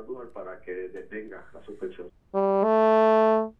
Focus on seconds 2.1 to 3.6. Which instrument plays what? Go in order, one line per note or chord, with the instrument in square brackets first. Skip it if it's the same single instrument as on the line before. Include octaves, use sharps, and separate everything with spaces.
[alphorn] G3
A3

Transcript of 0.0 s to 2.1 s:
Dual para que detenga la suspensión